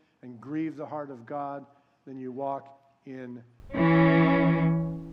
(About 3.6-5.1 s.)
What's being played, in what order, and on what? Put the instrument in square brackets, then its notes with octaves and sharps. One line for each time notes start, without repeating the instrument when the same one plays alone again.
[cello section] E3 C#4